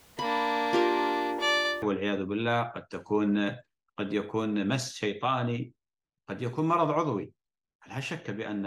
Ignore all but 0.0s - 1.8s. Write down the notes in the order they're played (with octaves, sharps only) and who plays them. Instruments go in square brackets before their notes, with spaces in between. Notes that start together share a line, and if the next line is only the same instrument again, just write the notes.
[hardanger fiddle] A#3 D4 [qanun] B5
[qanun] F4 G4 A#4
[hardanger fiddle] D5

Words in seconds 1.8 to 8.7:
والعياذ بالله قد تكون قد يكون مس شيطاني قد يكون مرض عضوي. لا شك بأن